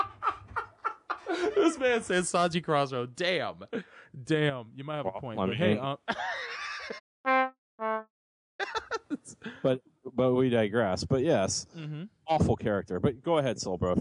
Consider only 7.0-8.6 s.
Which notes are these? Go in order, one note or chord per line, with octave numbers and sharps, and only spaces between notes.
C4
A3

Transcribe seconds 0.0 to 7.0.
this man says Saji Crossroad. Damn, damn. You might have a point. I but hey, um,